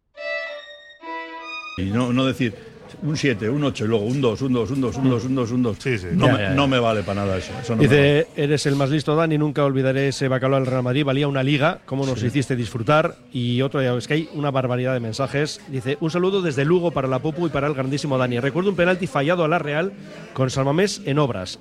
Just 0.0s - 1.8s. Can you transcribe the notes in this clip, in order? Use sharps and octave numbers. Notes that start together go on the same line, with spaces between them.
D5 E5
A#6
E4 B4
D#6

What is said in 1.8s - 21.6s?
Y no, no decir un 7, un 8 y luego un 2, un 2, un 2, un 2, un 2, un 2. No, Ya, me, ya, ya. no me vale para nada eso. eso no me vale. Dice, eres el más listo, Dani, nunca olvidaré ese bacalao del Real Madrid, valía una liga, cómo nos hiciste disfrutar. Y otro, ya es que hay una barbaridad de mensajes. Dice, un saludo desde Lugo para la Popu y para el grandísimo Dani. Recuerdo un penalti fallado a la Real con Salmamés en obras.